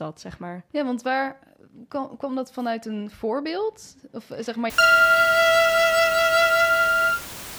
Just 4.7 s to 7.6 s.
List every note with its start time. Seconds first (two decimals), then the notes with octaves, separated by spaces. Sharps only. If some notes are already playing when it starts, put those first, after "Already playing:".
4.78 E5 F6